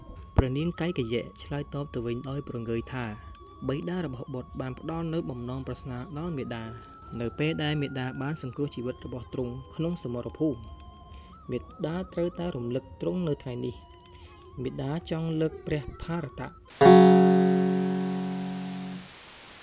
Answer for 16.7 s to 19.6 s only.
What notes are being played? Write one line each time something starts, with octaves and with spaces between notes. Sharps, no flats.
C#3 F#3